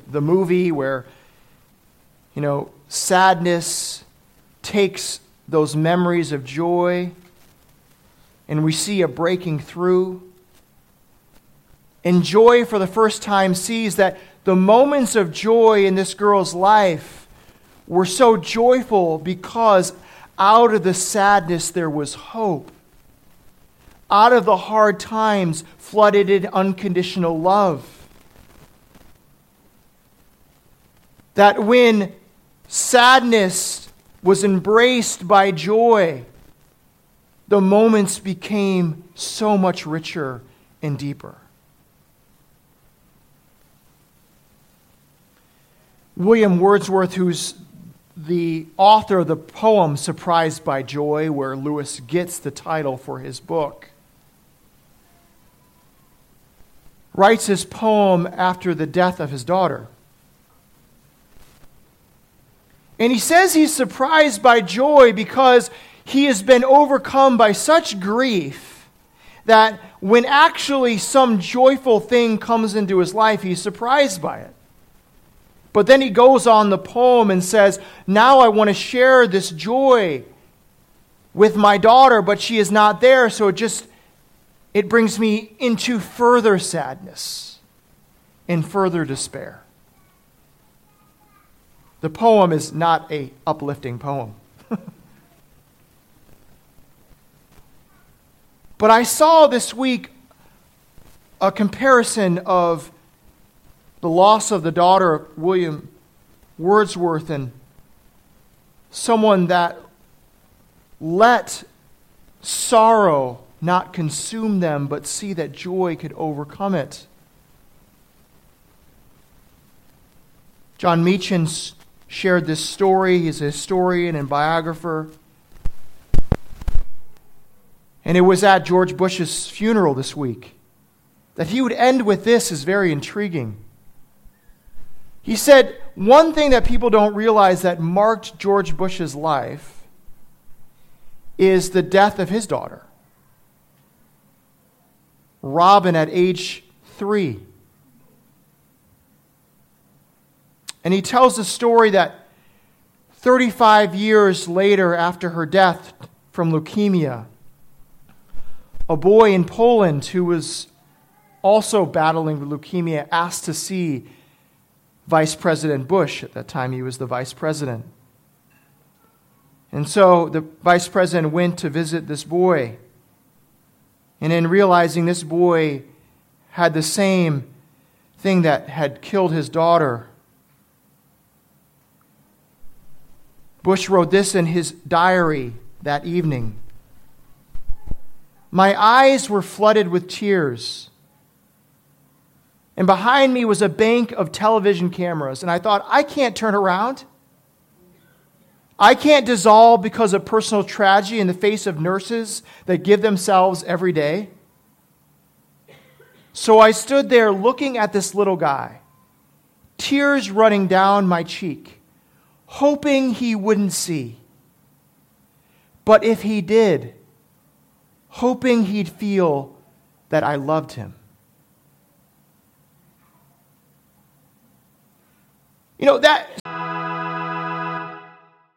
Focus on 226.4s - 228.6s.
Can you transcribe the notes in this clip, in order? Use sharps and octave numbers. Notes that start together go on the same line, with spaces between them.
E3 G#4 B4 F#5 D#6 E6